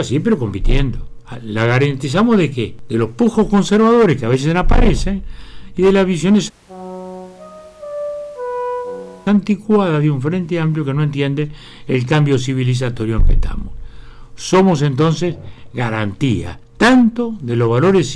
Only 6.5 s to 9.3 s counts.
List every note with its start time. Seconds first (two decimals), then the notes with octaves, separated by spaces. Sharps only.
6.70 F#3
7.38 D#5
7.81 D5
8.37 B4
8.85 F#2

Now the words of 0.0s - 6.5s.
siempre compitiendo. ¿La garantizamos de qué? De los pujos conservadores que a veces aparecen y de las visiones